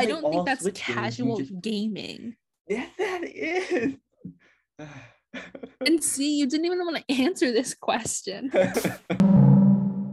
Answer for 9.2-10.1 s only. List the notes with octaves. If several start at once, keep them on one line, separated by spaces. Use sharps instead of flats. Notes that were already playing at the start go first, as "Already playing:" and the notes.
Already playing: F3 G3
C#3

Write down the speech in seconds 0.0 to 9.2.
I don't think that's Switch casual just... gaming. Yes, that is. and see, you didn't even want to answer this question.